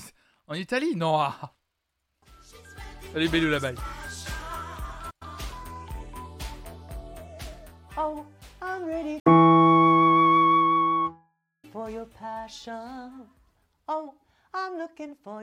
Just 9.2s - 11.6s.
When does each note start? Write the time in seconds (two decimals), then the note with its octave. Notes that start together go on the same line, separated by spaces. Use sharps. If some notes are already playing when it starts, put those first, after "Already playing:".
9.26 E3 C#6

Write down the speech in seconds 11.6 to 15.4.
for your passion. Oh, I'm looking for